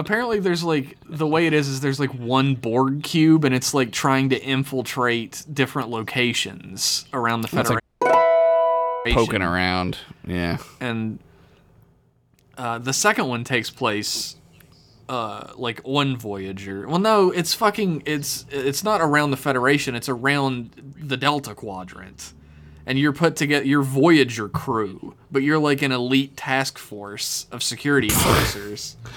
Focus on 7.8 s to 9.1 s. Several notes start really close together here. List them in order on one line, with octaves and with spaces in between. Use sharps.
B4 F#5 E5 B5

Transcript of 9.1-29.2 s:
It's like poking around. Yeah. And uh, the second one takes place uh, like on Voyager. Well, no, it's fucking it's it's not around the Federation. It's around the Delta Quadrant. And you're put together, you're Voyager crew, but you're like an elite task force of security officers.